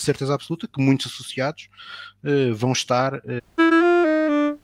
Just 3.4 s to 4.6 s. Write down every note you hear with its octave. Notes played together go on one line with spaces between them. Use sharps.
E4
E4
F4
D#4
D4